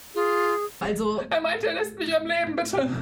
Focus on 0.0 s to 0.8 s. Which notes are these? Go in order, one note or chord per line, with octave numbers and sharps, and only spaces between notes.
F4 G#4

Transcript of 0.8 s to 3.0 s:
Also, Er meinte, er lässt mich am Leben, bitte.